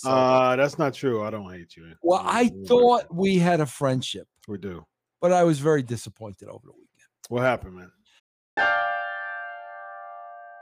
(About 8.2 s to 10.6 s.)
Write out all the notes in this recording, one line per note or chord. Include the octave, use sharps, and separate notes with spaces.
D5 F5 G5 A5